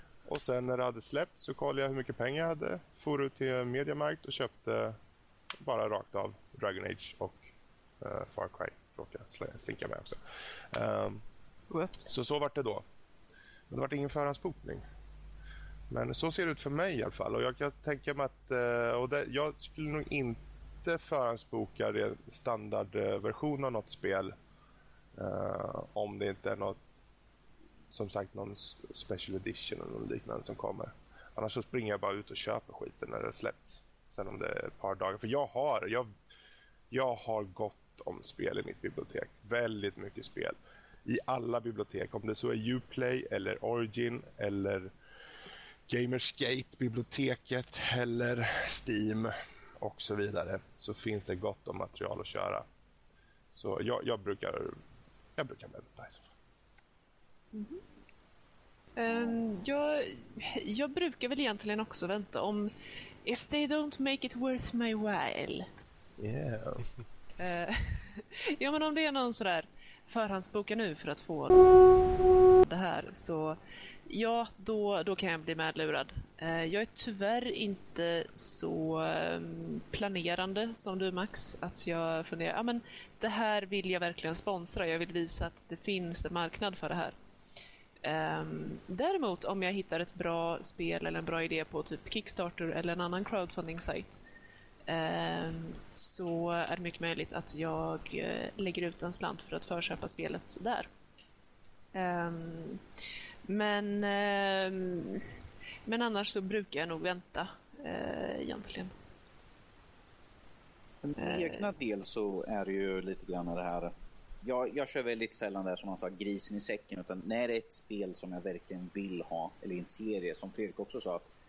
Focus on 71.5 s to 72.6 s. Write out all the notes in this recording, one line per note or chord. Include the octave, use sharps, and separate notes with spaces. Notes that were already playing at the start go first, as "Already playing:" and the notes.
Already playing: F#4
F#4